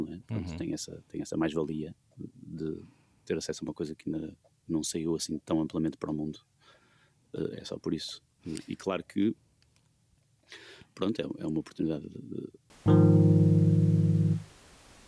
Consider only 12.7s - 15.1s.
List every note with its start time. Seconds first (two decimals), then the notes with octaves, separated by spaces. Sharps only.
12.86 G#2 D#3 F3